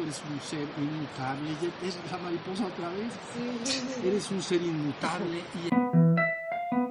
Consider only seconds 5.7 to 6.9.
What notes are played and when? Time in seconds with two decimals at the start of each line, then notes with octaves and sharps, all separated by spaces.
5.72 B3
5.93 E3
6.17 E5
6.52 F5
6.72 B3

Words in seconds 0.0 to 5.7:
eres un ser inmutable. y Es la mariposa otra vez. Eres un ser inmutable y